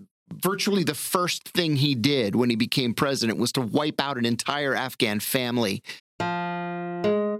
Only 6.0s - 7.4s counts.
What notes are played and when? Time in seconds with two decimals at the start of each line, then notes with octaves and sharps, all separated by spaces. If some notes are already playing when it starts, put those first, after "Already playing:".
6.20 F3
7.04 G#3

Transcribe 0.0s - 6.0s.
virtually the first thing he did when he became president was to wipe out an entire Afghan family